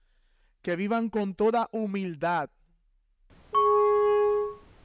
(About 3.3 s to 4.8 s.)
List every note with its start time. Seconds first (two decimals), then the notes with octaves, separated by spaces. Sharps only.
3.55 G#4 C#6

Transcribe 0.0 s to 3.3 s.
Que vivan con toda humildad